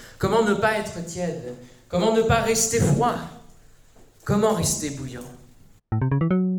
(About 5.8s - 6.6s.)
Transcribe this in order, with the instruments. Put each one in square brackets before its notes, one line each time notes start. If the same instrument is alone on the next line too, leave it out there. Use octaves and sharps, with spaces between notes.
[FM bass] A2
C3
C#3
E3
F#3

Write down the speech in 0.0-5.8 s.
Comment ne pas être tiède? Comment ne pas rester froid? Comment rester bouillant?